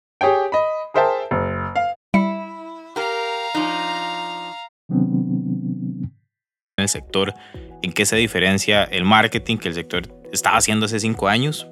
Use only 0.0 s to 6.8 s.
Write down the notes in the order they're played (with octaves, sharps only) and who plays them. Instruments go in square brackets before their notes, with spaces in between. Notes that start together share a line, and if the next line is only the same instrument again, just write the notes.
[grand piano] G4 G#4 C#5 G5
D#5 B5
G#4 A#4 C5 E5 G5 A5
F#1
F5
[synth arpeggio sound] G3 E5 C#7 [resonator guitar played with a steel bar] E4
[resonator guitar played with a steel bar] G4 A#4 [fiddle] F5 A#5
[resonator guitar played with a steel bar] F3 D4 D#4
[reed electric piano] C3 D#3 F#3 B3 C4 D4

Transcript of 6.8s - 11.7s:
el sector, ¿en qué se diferencia el marketing que el sector estaba haciendo hace cinco años